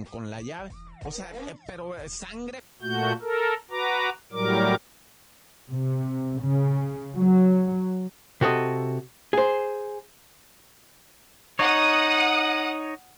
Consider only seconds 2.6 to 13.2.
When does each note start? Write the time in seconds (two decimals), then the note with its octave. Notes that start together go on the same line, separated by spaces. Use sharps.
2.82 A#2 A3 F#4 G6
3.22 A4 A#4
3.71 F#4 B4 A#5 D6
4.32 A2 F#3 G3 A#4 D6
5.70 C3
6.41 C#3
7.15 F#3
8.41 C3 F#4 A4 D#5
9.33 G#4 C5
11.59 D#4 C#5 F#5 D#6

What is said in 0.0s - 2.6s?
con la llave o sea, eh, pero eh, sangre